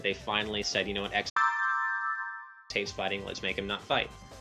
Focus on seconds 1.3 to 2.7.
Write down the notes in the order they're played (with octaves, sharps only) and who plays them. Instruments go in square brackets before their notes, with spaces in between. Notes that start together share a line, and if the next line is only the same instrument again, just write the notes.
[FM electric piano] A#5 C6 D6 E6 G6 A6